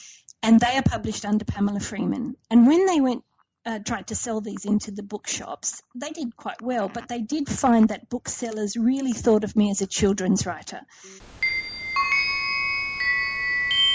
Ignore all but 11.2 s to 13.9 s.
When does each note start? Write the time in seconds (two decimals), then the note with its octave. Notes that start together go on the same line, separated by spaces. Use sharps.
11.43 C7
11.96 C#6
12.12 C#7
13.00 B6
13.71 G7